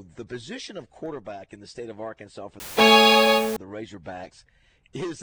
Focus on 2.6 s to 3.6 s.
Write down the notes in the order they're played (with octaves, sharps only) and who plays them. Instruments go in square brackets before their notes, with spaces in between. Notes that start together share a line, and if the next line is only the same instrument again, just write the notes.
[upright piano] A3 [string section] C#5 G#5 D#6